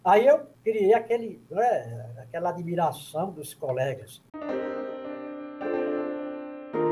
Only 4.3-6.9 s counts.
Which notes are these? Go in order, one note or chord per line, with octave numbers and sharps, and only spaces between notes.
D#4
D4
C4 G4 A#4 D#5
D4
D4 F4 A4 C5 G5
C4
D4
D#3 D4 D#4 F4 A#4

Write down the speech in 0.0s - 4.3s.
Aí eu criei aquele, né, aquela admiração dos colegas.